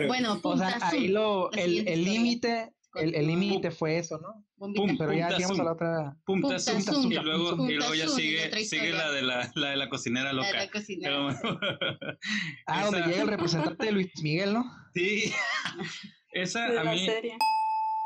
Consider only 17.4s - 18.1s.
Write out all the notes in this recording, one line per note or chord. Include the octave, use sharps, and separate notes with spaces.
A5